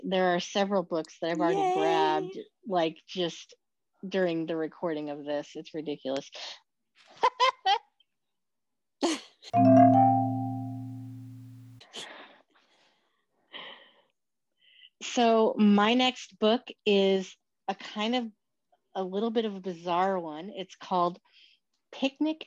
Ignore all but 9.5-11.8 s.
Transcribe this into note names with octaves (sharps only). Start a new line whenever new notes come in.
A#2 G3 C4 F5
E5
F5
G5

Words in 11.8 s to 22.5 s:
so, my next book is a kind of a little bit of a bizarre one. It's called Picnic